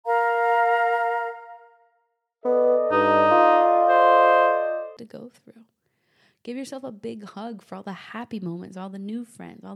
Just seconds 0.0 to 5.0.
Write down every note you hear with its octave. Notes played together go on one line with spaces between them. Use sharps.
A#4 F5 A#5
B3 A4 D5 D#5
G2 D#4
F4
C5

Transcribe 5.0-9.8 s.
to go through. Give yourself a big hug for all the happy moments, all the new friends, all